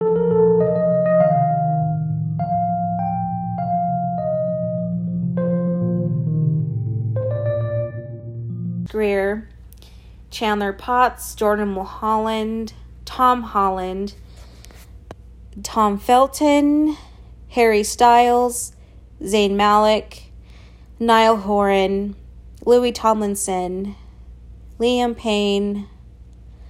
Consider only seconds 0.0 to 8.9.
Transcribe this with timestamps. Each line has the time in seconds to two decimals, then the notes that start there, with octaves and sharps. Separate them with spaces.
0.01 F3 A4
0.16 F3 A#4
0.31 A#2 A4
0.46 F3
0.60 C3 D#5
0.75 F3 D#5
0.91 C3
1.05 F3 D#5
1.20 D#3 F5
1.35 C3
1.50 C3
1.65 D#3
1.80 A2
1.95 A2
2.10 A2
2.25 F3
2.39 F3 F5
2.54 A2
2.69 F3
2.84 A2
2.99 F3 G5
3.14 A#2
3.28 A#2
3.44 F3
3.58 C3 F5
3.73 F3
3.88 C3
4.03 C3
4.18 A#2 D#5
4.33 F3
4.48 F3
4.63 A#2
4.78 F3
4.93 F3
5.07 F3
5.22 C3
5.37 F3 C5
5.52 F3
5.67 F3
5.81 A#2
5.97 D#3
6.12 C3
6.27 D#3
6.42 C3
6.56 A2
6.71 A2
6.86 A2
7.02 A2
7.16 A#2 C5
7.31 A#2 D5
7.46 A#2 D5
7.60 A#2 D5
7.76 A#2
7.90 A#2
8.06 A#2
8.20 A#2
8.35 A#2
8.50 F3
8.65 F3